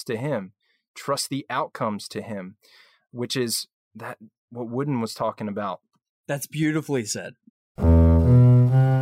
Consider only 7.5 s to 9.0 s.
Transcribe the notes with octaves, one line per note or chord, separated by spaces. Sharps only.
E2
B2
C3